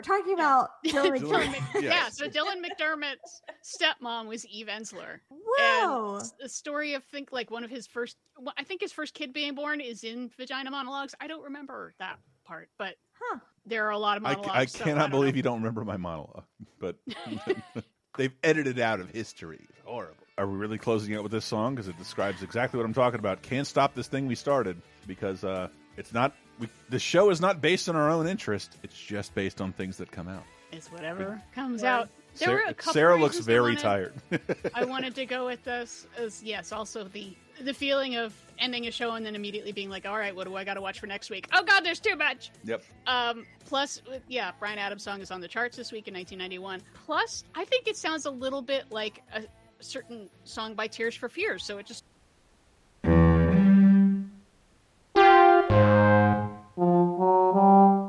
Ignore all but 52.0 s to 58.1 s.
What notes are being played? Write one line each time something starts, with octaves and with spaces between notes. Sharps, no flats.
E2
G3
F4 G4
G#2 C5
F3
F#3
G3